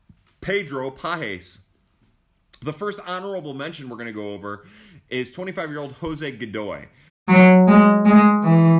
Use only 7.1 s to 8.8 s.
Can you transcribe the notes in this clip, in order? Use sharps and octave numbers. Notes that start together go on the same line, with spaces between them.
F#3
G#3
G#3
E3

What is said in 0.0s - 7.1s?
Pedro Pages. The first honorable mention we're going to go over is 25 year old Jose Godoy.